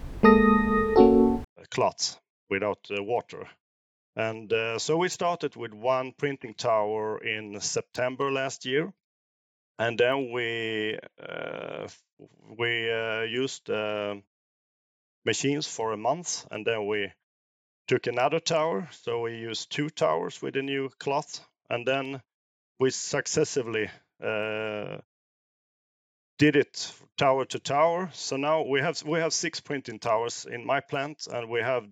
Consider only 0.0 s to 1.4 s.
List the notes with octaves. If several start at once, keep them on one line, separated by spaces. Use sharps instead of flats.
G#3 A#3 A4 D#6 A#6
A#3 C#4 F#4 A4